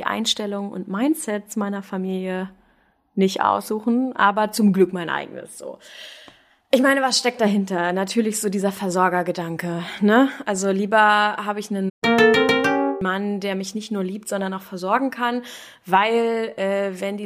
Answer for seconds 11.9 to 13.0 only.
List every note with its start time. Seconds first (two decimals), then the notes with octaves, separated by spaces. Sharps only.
12.04 A#3 A#4
12.18 A4
12.34 C4 A#4
12.49 A#4
12.63 C#4 G4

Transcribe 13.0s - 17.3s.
Mann, der mich nicht nur liebt, sondern auch versorgen kann, weil äh, wenn die